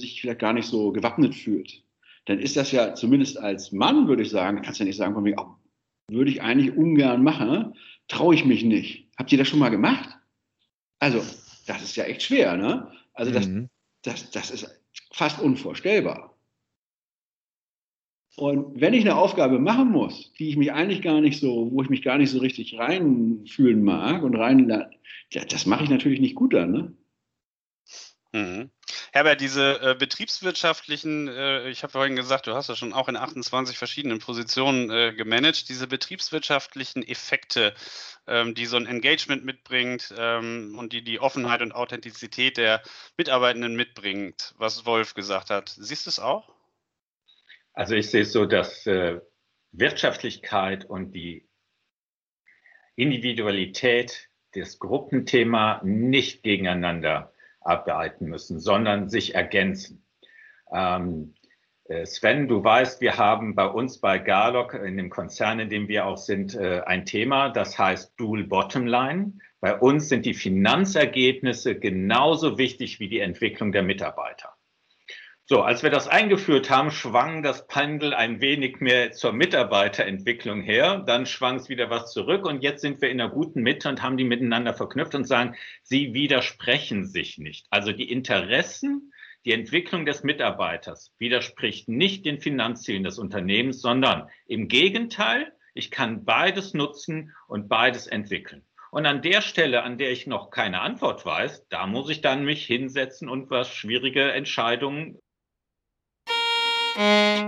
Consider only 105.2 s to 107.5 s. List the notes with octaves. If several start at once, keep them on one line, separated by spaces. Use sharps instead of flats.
A#4
G#3